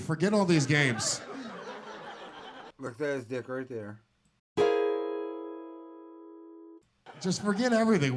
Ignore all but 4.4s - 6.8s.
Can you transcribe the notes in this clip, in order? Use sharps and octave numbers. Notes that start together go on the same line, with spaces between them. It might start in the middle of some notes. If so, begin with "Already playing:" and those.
E4 G#4 A#4 C5 C#5 F5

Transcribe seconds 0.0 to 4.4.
Forget all these games. Look at his dick right there.